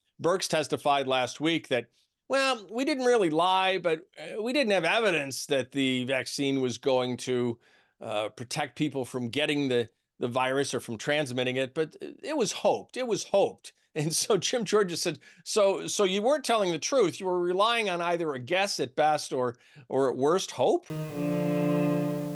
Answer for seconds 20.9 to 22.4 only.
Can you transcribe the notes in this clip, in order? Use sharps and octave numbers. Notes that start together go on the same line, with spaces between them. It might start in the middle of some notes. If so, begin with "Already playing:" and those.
Already playing: D#3
D3 F3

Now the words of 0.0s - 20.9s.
Birx testified last week that, well, we didn't really lie, but uh, we didn't have evidence that the vaccine was going to uh, protect people from getting the, the virus or from transmitting it. But it was hoped. It was hoped. And so Jim Georges said, so so you weren't telling the truth. You were relying on either a guess at best or or at worst hope.